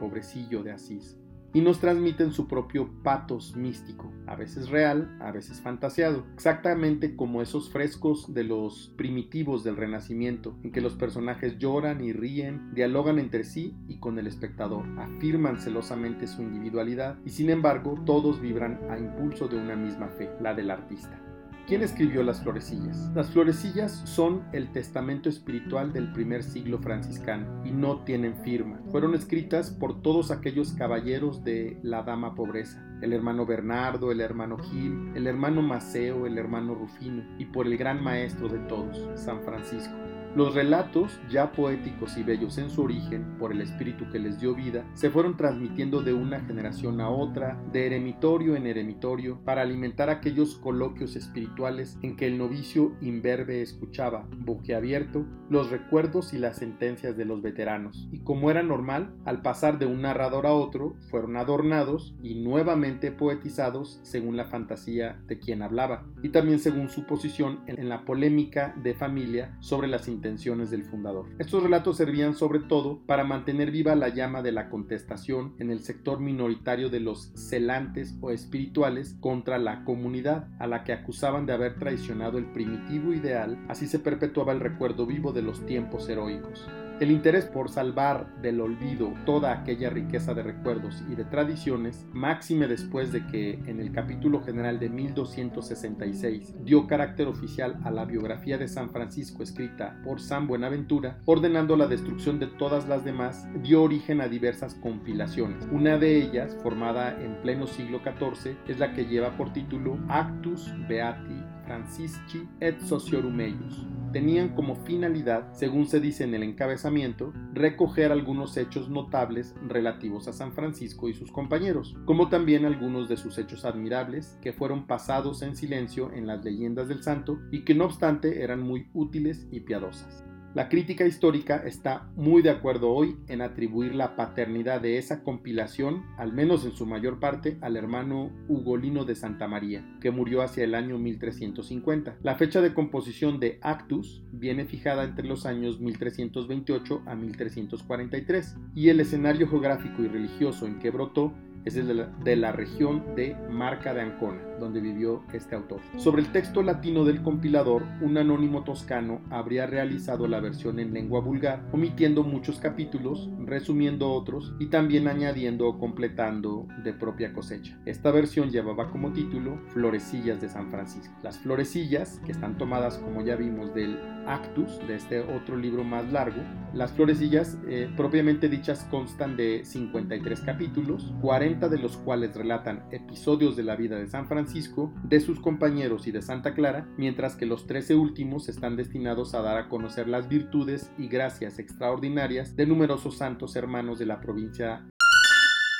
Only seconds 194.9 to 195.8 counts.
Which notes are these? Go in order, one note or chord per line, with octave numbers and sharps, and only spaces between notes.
F6
F#6
A6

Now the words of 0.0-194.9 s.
pobrecillo de Asís y nos transmiten su propio patos místico, a veces real, a veces fantaseado, exactamente como esos frescos de los primitivos del Renacimiento, en que los personajes lloran y ríen, dialogan entre sí y con el espectador, afirman celosamente su individualidad y sin embargo todos vibran a impulso de una misma fe, la del artista. ¿Quién escribió las florecillas? Las florecillas son el testamento espiritual del primer siglo franciscano y no tienen firma. Fueron escritas por todos aquellos caballeros de la Dama Pobreza, el hermano Bernardo, el hermano Gil, el hermano Maceo, el hermano Rufino y por el gran maestro de todos, San Francisco. Los relatos, ya poéticos y bellos en su origen, por el espíritu que les dio vida, se fueron transmitiendo de una generación a otra, de eremitorio en eremitorio, para alimentar aquellos coloquios espirituales en que el novicio imberbe escuchaba, boquiabierto, los recuerdos y las sentencias de los veteranos. Y como era normal, al pasar de un narrador a otro, fueron adornados y nuevamente poetizados según la fantasía de quien hablaba, y también según su posición en la polémica de familia sobre las del fundador. Estos relatos servían sobre todo para mantener viva la llama de la contestación en el sector minoritario de los celantes o espirituales contra la comunidad a la que acusaban de haber traicionado el primitivo ideal, así se perpetuaba el recuerdo vivo de los tiempos heroicos. El interés por salvar del olvido toda aquella riqueza de recuerdos y de tradiciones, máxime después de que en el capítulo general de 1266 dio carácter oficial a la biografía de San Francisco escrita por San Buenaventura, ordenando la destrucción de todas las demás, dio origen a diversas compilaciones. Una de ellas, formada en pleno siglo XIV, es la que lleva por título Actus Beati Francisci et Sociorum Eius tenían como finalidad, según se dice en el encabezamiento, recoger algunos hechos notables relativos a San Francisco y sus compañeros, como también algunos de sus hechos admirables que fueron pasados en silencio en las leyendas del santo y que no obstante eran muy útiles y piadosas. La crítica histórica está muy de acuerdo hoy en atribuir la paternidad de esa compilación, al menos en su mayor parte, al hermano Ugolino de Santa María, que murió hacia el año 1350. La fecha de composición de Actus viene fijada entre los años 1328 a 1343, y el escenario geográfico y religioso en que brotó es el de la, de la región de Marca de Ancona donde vivió este autor. Sobre el texto latino del compilador, un anónimo toscano habría realizado la versión en lengua vulgar, omitiendo muchos capítulos, resumiendo otros y también añadiendo o completando de propia cosecha. Esta versión llevaba como título Florecillas de San Francisco. Las florecillas, que están tomadas como ya vimos del Actus, de este otro libro más largo, las florecillas eh, propiamente dichas constan de 53 capítulos, 40 de los cuales relatan episodios de la vida de San Francisco, de sus compañeros y de Santa Clara, mientras que los 13 últimos están destinados a dar a conocer las virtudes y gracias extraordinarias de numerosos santos hermanos de la provincia